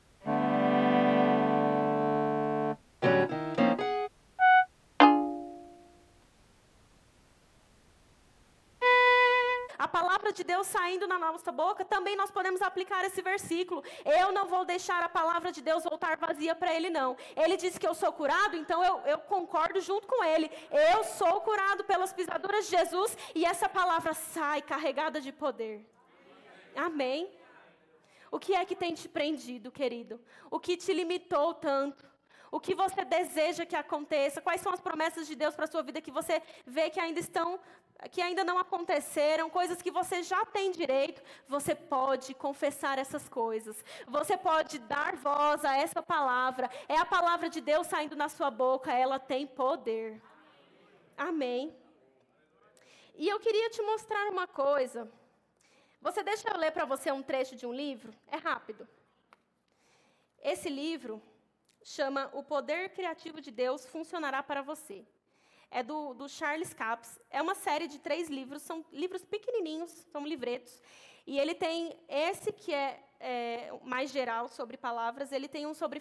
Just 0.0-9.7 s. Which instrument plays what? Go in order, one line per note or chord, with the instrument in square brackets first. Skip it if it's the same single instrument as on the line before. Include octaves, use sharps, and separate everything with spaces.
[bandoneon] D3 A3 [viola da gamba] G3 B3
[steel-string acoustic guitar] A2 D3 F#3 G3 C#4
D#3 E4
F3 A#3 C4 C#4 D#4
G#4 F#5
[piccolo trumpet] F#5
[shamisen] D4 F4 G#4
[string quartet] B4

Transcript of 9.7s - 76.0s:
A palavra de Deus saindo na nossa boca, também nós podemos aplicar esse versículo. Eu não vou deixar a palavra de Deus voltar vazia para ele, não. Ele disse que eu sou curado, então eu, eu concordo junto com ele. Eu sou curado pelas pisaduras de Jesus e essa palavra sai carregada de poder. Amém. O que é que tem te prendido, querido? O que te limitou tanto? O que você deseja que aconteça, quais são as promessas de Deus para a sua vida que você vê que ainda estão, que ainda não aconteceram, coisas que você já tem direito, você pode confessar essas coisas. Você pode dar voz a essa palavra. É a palavra de Deus saindo na sua boca, ela tem poder. Amém. E eu queria te mostrar uma coisa. Você deixa eu ler para você um trecho de um livro? É rápido. Esse livro chama O Poder Criativo de Deus Funcionará para Você. É do, do Charles Capps. É uma série de três livros, são livros pequenininhos, são livretos. E ele tem esse que é, é, mais geral sobre palavras, ele tem um sobre